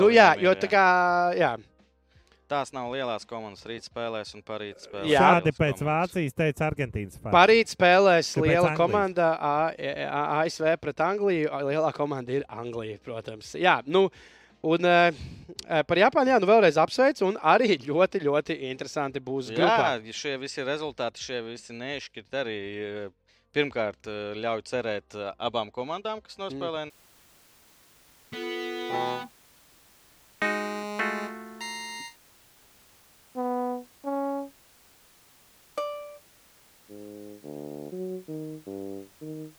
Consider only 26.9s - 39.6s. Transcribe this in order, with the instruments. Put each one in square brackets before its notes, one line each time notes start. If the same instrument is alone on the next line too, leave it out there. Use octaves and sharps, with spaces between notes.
[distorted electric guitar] B3 [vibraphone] F4 A4
[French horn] B2 [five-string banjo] E3 A3 G5
[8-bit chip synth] G#3 [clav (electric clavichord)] D#4 F#4
[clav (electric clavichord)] A3 F4 F#4
[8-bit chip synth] A#5 C7
[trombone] B3
C#4
[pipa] D5
[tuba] G#2
D2
F#3
D#3
G2
D#3